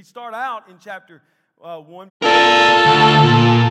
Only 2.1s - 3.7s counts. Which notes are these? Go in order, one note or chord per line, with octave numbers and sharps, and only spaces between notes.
F4 A4 A#4 D5
D2
A#2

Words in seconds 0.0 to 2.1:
start out in chapter uh, 1,